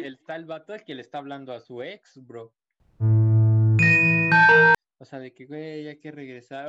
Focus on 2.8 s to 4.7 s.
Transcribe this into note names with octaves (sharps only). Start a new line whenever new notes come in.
A2
E3 A#6 D#7
A5 G6
A#4 A#5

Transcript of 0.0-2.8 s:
el tal vato que le está hablando a su ex, bro.